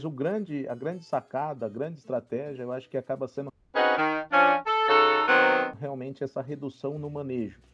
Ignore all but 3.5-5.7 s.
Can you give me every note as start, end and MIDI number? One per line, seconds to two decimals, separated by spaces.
3.75 3.94 60
3.75 3.94 61
3.75 3.94 63
3.75 3.94 66
3.75 3.94 68
3.75 3.94 71
3.97 4.19 51
4.32 4.54 53
4.32 4.54 61
4.32 4.54 62
4.66 4.85 69
4.88 5.23 49
4.88 5.23 63
4.88 5.23 66
4.88 5.23 69
5.28 5.67 51
5.28 5.67 54
5.28 5.67 59
5.28 5.67 60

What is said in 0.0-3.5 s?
o grande, a grande sacada, a grande estratégia, eu acho que acaba sendo